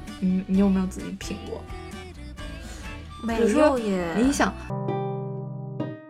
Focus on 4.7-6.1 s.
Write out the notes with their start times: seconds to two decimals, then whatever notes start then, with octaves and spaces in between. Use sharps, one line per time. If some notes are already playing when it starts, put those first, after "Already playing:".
Already playing: C3 D#3 G3
4.88 G4
5.80 D#4